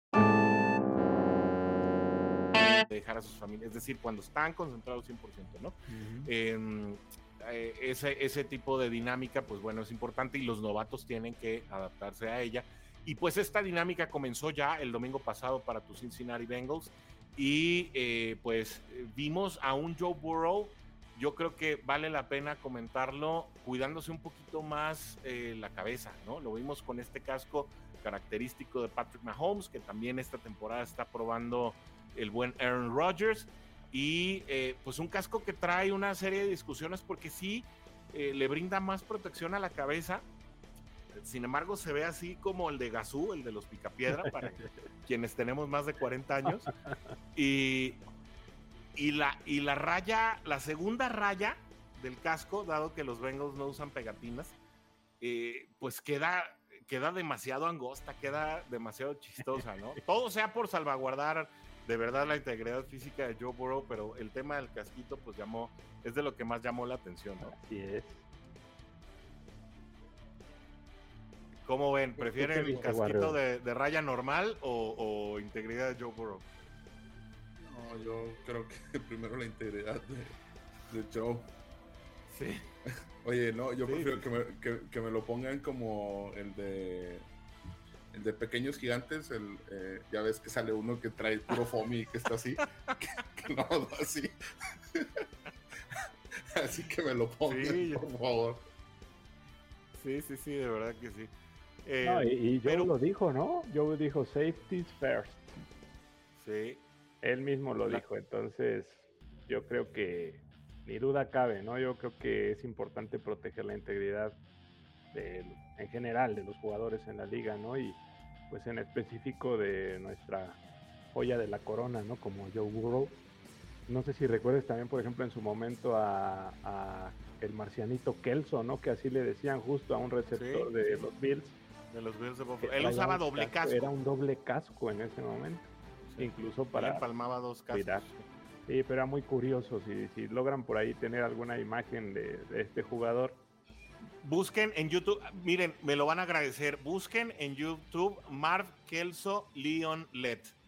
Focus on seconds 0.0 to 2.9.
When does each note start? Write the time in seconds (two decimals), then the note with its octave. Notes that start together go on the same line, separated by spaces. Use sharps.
0.14 C2 A2 G#3 A5 D6
0.95 F#2
1.65 G1
2.55 A#2 A3